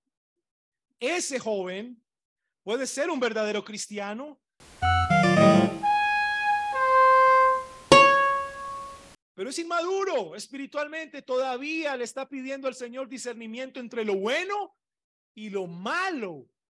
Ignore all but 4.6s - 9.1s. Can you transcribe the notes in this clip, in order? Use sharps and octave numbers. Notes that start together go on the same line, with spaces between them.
F2 F#5 E6
D#3 F#3 F5
F4 D5
A2 G3 D#5
F3
G#5
C5
C#5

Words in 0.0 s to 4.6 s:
Ese joven puede ser un verdadero cristiano,